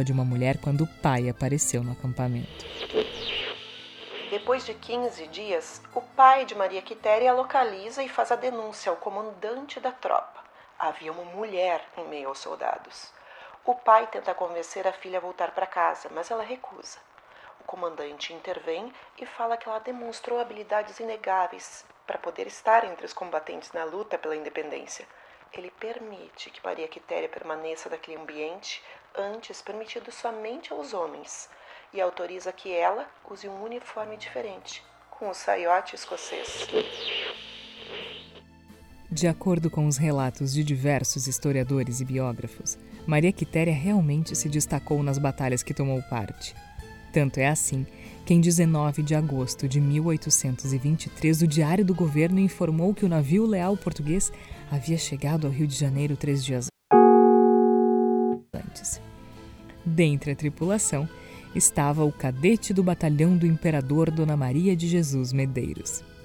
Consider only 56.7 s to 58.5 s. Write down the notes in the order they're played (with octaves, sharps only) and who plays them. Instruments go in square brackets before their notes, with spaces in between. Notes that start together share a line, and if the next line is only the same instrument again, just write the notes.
[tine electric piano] A#3 F#4 G#4 F#5 G#5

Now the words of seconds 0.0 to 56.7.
de uma mulher quando o pai apareceu no acampamento. Depois de 15 dias, o pai de Maria Quitéria localiza e faz a denúncia ao comandante da tropa. Havia uma mulher em meio aos soldados. O pai tenta convencer a filha a voltar para casa, mas ela recusa comandante intervém e fala que ela demonstrou habilidades inegáveis para poder estar entre os combatentes na luta pela independência. Ele permite que Maria Quitéria permaneça naquele ambiente, antes permitido somente aos homens, e autoriza que ela use um uniforme diferente, com o saiote escocês. De acordo com os relatos de diversos historiadores e biógrafos, Maria Quitéria realmente se destacou nas batalhas que tomou parte. Tanto é assim que, em 19 de agosto de 1823, o Diário do Governo informou que o navio leal português havia chegado ao Rio de Janeiro três dias